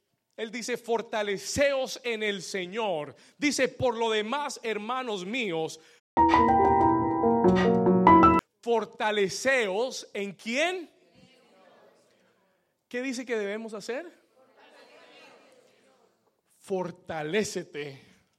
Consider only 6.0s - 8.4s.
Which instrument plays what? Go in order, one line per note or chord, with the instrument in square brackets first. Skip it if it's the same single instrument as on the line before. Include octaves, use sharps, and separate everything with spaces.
[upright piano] E3 [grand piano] A#5
[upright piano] A#3 [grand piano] B5
[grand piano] G5
[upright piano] G4
[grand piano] G5
[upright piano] E4 [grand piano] A#5
[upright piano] E3
A#3
F#3
A#3
F#3
[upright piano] E4 [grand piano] B5
[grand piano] E6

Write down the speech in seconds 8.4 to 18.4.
fortaleceos en quién. ¿Qué dice que debemos hacer? Fortalécete.